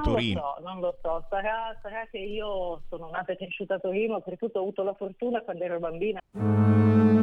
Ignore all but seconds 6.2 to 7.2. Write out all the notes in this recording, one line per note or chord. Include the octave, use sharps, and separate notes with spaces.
G#2 A3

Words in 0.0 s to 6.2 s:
Torino. Lo so, non lo so, sarà, sarà che io sono nata e cresciuta a Torino, oltretutto ho avuto la fortuna quando ero bambina,